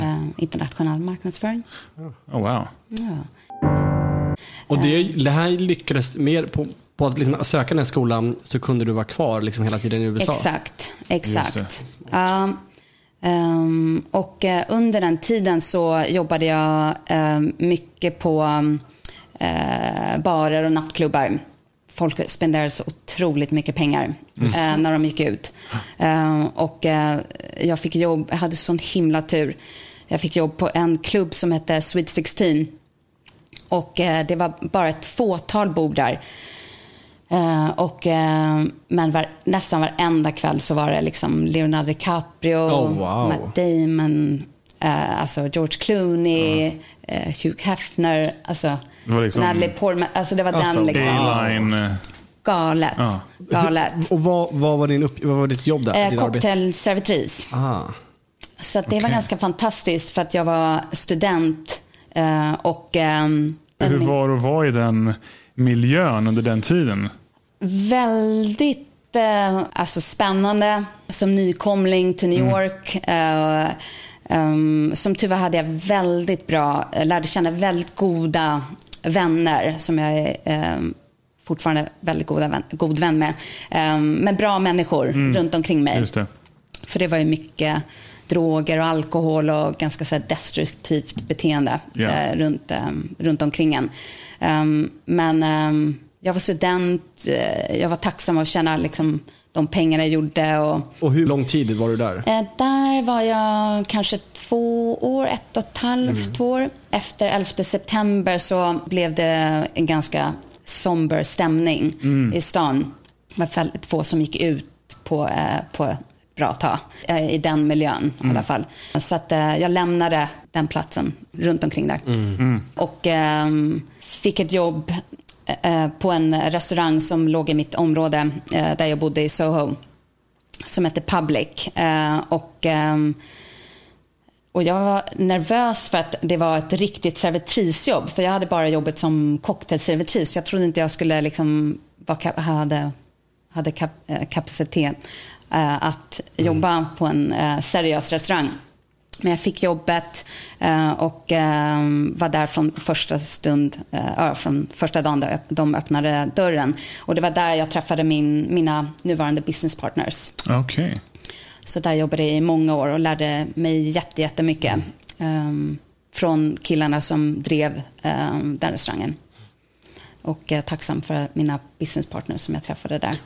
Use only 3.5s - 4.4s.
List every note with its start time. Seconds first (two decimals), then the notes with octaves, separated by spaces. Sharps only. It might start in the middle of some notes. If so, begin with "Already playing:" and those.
Already playing: G5
3.62 G1 F2 D3